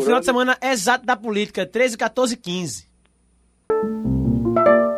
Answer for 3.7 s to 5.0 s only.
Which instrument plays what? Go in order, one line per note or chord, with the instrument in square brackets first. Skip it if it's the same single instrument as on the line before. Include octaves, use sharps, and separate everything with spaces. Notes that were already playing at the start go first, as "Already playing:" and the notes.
Already playing: [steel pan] A4
[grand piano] A3
C2
A#2
F4
[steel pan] E5
[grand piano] A#3 [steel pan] D5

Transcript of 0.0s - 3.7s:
final de semana exato da política, 13, 14 e 15